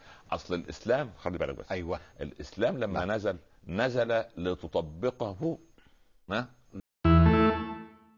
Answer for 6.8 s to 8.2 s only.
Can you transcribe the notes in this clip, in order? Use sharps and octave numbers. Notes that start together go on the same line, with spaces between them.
E2 E4
A3
E4